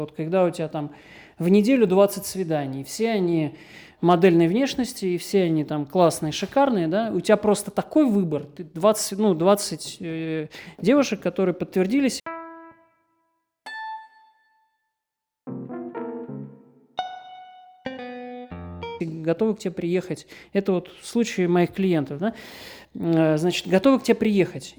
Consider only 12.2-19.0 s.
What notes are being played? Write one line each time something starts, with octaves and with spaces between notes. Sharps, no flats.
E4
A5
C3 F3 G3 A#3 C4
B3 E4 F4
A#3 B3 E4 A4 A#4
C#3 G#3 C4
F#5
C4
B3
F2
A#4